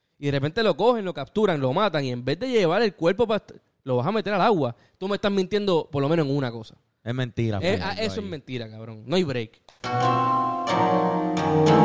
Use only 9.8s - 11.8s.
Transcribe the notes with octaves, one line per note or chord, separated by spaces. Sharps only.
B2 F#4
C4 F4 E5
F3 F#3 D#4 A#4 D5
F#2 D#3
D3 E3 F3 G#3 A3 D#4